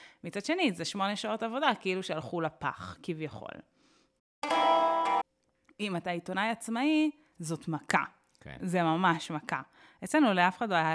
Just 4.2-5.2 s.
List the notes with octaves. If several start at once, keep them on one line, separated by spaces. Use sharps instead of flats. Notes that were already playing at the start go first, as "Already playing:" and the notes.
D4
E3 G3 A#3 C4 E4
E3 G3 A#3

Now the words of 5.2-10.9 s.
אם אתה עיתונאי עצמאי, זאת מכה. כן. זה ממש מכה. אצלנו לאף אחד לא היה